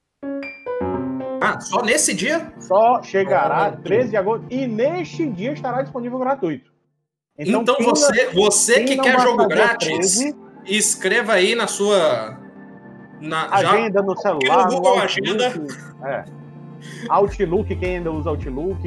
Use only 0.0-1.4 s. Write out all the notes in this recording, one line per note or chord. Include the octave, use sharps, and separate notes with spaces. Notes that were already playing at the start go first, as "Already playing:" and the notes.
C#4
D7
B4
F#2
C3
C4